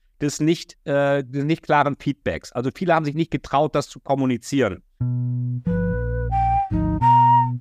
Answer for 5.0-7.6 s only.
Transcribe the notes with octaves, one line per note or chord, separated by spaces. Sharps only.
B2
G1 F3 B4
A#1
G5
G#1 D2 F3 D#4
B2 A#5